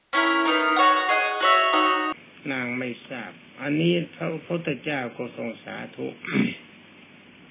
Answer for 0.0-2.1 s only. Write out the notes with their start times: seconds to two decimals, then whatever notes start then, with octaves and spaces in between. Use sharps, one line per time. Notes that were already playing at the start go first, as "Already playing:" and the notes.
0.13 C#4 E4 A#4
0.45 B3 D#4 A#4
0.76 F#4 C#5 F#5
1.09 G#4 D#5 F#5
1.40 F#4 C#5 E5
1.73 D#4 F#4 C#5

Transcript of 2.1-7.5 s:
นางไม่ทราบ อันนี้พระพุทธเจ้าก็ทรงสาธุ